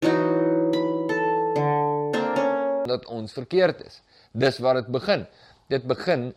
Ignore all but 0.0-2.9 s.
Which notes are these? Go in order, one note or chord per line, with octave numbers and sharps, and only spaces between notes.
E3 F#3 D#4 F#4
B5
A4
D3
A#3 C4 D4
C#4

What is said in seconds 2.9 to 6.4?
dat ons verkeerd is. Dis waar dit begin. Dit begin